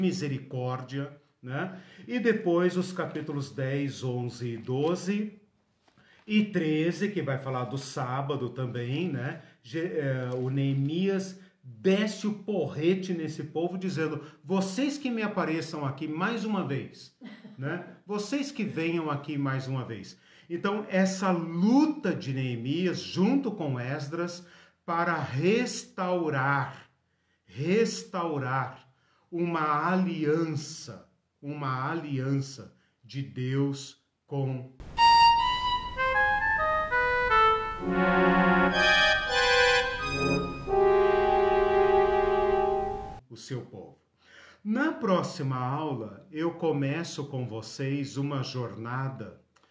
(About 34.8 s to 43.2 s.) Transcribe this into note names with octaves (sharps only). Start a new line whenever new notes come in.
A#5
B5
C5
G#5
A5
D#5
B4
A4
F3 F#3 C#4 F4 F#4
D5 D#5 G5 G#5 G6 G#6
B4 C5 G5 G#5 F#6 A6
F2 C#3 D#6
G#3 F#4 G4